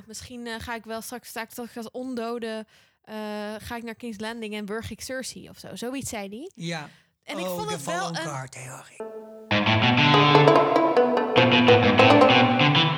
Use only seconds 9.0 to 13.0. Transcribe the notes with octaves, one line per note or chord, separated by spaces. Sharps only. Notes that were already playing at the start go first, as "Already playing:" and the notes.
Already playing: A3
G#2
A2
B2
D3
G#4
A4
E4
F4
E4
B3
A3
B2 F3
B2
A2 B3
G#2
A2 C4
D4
C4
B2
D3
E3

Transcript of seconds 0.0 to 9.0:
misschien eh, ga ik wel straks sta ik toch als ondode eh, ga ik naar King's Landing en burg ik Cersei of zo. Zoiets zei hij. Ja. En ik oh, vond het wel een Valonqar-theorie.